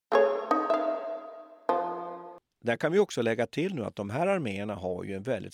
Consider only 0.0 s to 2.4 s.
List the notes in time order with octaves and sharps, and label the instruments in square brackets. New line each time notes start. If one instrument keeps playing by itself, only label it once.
[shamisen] A3 G#4 C#5
D#4
E5 F5
F3